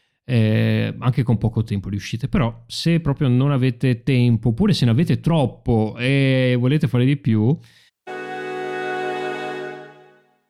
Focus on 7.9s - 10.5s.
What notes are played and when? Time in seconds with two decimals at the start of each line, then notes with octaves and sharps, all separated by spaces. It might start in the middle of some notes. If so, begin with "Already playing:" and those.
8.07 D3 G#3 B3 F#4